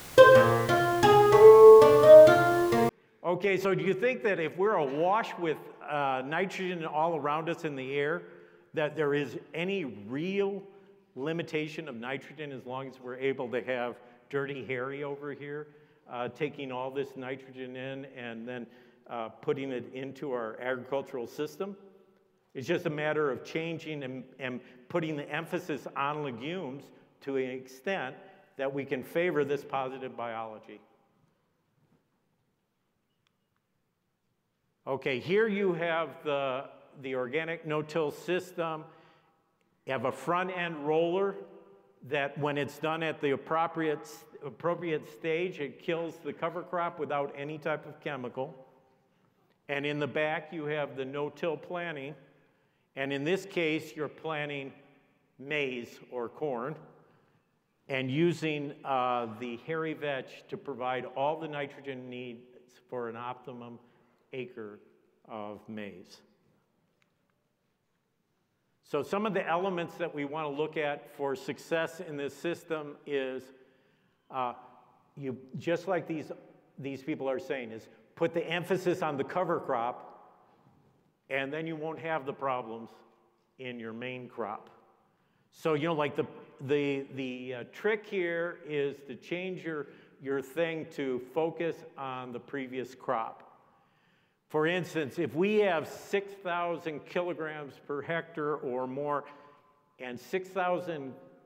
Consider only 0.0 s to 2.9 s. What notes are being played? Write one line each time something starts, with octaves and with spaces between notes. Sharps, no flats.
C5
A#2
F4
G#4
A3
D4
D#4
F4
A#3